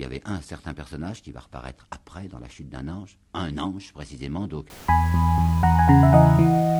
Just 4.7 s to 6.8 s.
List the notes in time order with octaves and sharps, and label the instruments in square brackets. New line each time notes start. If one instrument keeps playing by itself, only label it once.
[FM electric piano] E2 G#5 B5
E2
E2
E2 F#5 A#5
G#5
C#3 F#5 A#5
E5
E3 D#5 F#5
E3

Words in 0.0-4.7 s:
il y avait un certain personnage qui va reparaître après dans la chute d'un ange, un ange précisément, donc